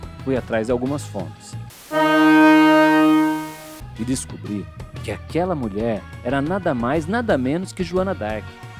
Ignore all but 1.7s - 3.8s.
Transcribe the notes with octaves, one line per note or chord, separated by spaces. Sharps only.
D#3 D#4